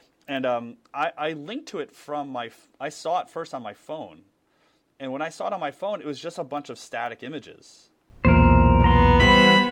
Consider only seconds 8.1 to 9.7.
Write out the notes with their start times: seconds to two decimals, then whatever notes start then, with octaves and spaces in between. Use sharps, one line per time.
8.25 B1 E2 A#2 A#4 C5
8.84 B3 A#5 C6
9.20 E3 G3 C5 B5